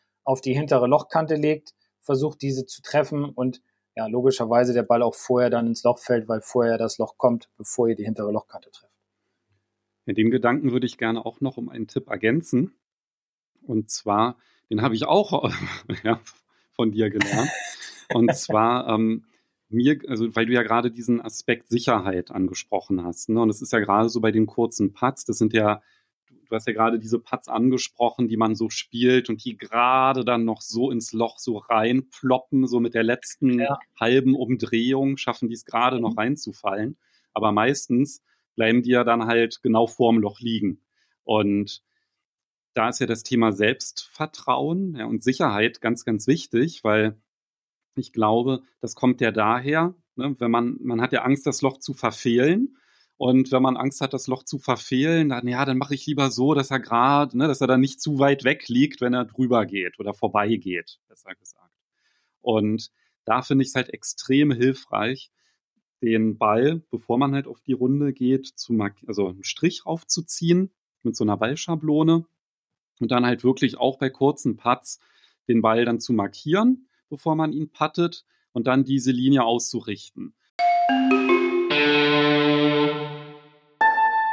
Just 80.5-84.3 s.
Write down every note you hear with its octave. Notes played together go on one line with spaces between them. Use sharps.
F5
C4
G4
F4
D3
A5